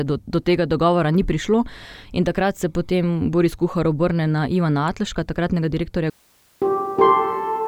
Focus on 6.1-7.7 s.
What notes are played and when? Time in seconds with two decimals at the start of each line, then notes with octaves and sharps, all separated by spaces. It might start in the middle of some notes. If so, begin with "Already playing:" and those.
6.62 G4
6.98 G4 A4 C6